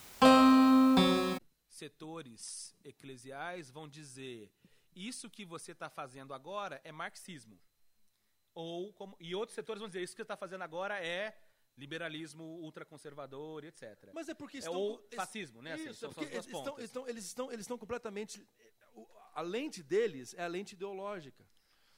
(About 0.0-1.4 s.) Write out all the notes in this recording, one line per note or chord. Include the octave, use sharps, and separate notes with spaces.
C4 D#5
F#3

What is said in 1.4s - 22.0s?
setores eclesiais vão dizer isso que você está fazendo agora é marxismo. Ou como, e outros setores vão dizer isso que você está fazendo agora é liberalismo ultraconservador, etc. Mas é porque estão... É, ou fascismo, né? Assim, isso, assim, eles, estão, eles, estão, eles, estão, eles estão completamente... A lente deles é a lente ideológica.